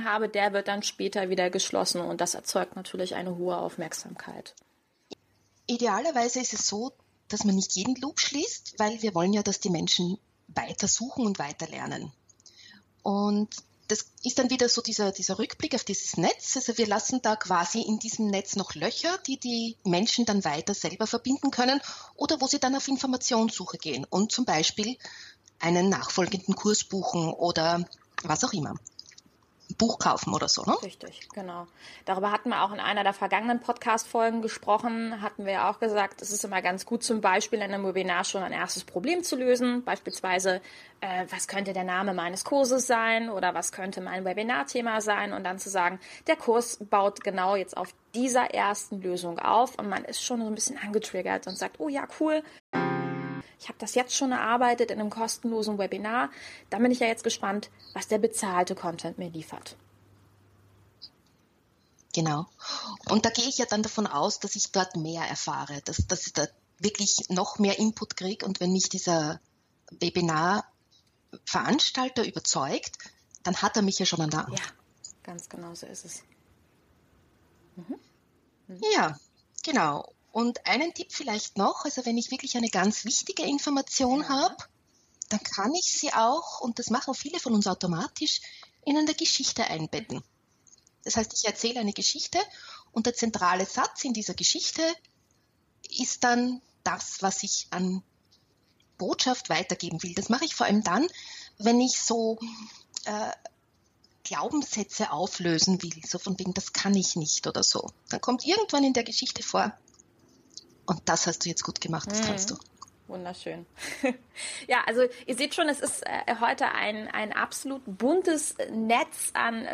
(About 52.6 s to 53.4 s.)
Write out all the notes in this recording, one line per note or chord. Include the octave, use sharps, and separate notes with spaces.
C#3 F3 C4 G4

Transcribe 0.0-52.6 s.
habe, der wird dann später wieder geschlossen und das erzeugt natürlich eine hohe Aufmerksamkeit. Idealerweise ist es so, dass man nicht jeden Loop schließt, weil wir wollen ja, dass die Menschen weiter suchen und weiter lernen. Und das ist dann wieder so dieser, dieser Rückblick auf dieses Netz. Also wir lassen da quasi in diesem Netz noch Löcher, die die Menschen dann weiter selber verbinden können oder wo sie dann auf Informationssuche gehen und zum Beispiel einen nachfolgenden Kurs buchen oder was auch immer. Buch kaufen oder so, ne? Richtig, genau. Darüber hatten wir auch in einer der vergangenen Podcast-Folgen gesprochen, hatten wir auch gesagt, es ist immer ganz gut zum Beispiel in einem Webinar schon ein erstes Problem zu lösen, beispielsweise, äh, was könnte der Name meines Kurses sein oder was könnte mein Webinarthema sein und dann zu sagen, der Kurs baut genau jetzt auf dieser ersten Lösung auf und man ist schon so ein bisschen angetriggert und sagt, oh ja, cool,